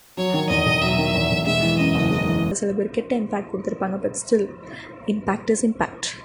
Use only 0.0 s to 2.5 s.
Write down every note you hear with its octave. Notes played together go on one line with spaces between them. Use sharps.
F#3 C#5
D#3
E2 D#5
E1
F#3 E5
D#3
E2
E1
G#3 E5
E3
F#2 D#5
F#1
G#3
E3